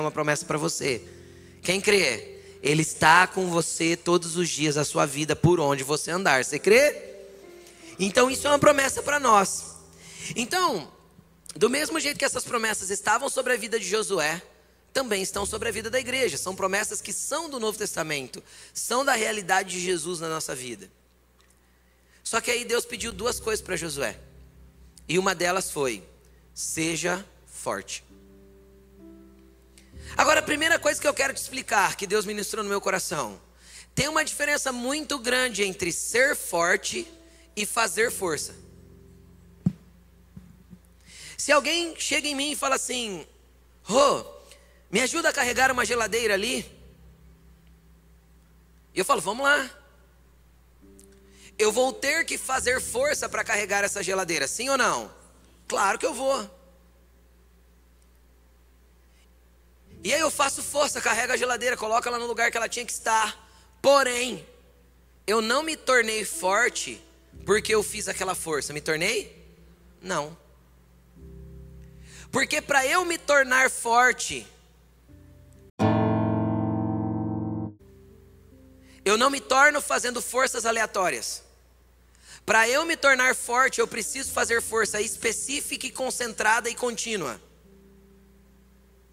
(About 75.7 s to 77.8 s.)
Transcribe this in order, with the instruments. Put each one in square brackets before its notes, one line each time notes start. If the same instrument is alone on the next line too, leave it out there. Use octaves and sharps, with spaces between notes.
[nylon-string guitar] F2 A2 D#3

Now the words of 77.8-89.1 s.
eu não me torno fazendo forças aleatórias. Para eu me tornar forte, eu preciso fazer força específica e concentrada e contínua.